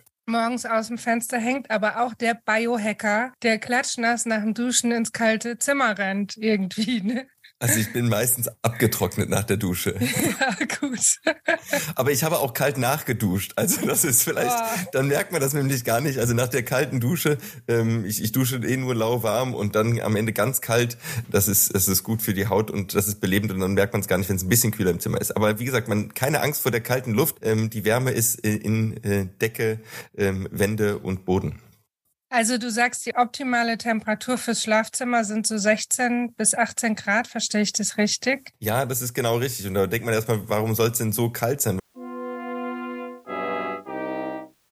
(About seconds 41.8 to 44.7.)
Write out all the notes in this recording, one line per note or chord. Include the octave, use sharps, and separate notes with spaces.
B3 F4
G2 B2 F#3 C#4 G#4 E5
C2 D#4 G4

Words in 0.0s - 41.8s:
morgens aus dem Fenster hängt, aber auch der Biohacker, der klatschnass nach dem Duschen ins kalte Zimmer rennt irgendwie. Ne? Also ich bin meistens abgetrocknet nach der Dusche. Ja, gut. Aber ich habe auch kalt nachgeduscht. Also das ist vielleicht, oh. dann merkt man das nämlich gar nicht. Also nach der kalten Dusche, ähm, ich, ich dusche eh nur lauwarm und dann am Ende ganz kalt. Das ist, das ist gut für die Haut und das ist belebend und dann merkt man es gar nicht, wenn es ein bisschen kühler im Zimmer ist. Aber wie gesagt, man keine Angst vor der kalten Luft. Ähm, die Wärme ist in, in äh, Decke, ähm, Wände und Boden. Also du sagst, die optimale Temperatur fürs Schlafzimmer sind so 16 bis 18 Grad, verstehe ich das richtig? Ja, das ist genau richtig. Und da denkt man erstmal, warum soll es denn so kalt sein?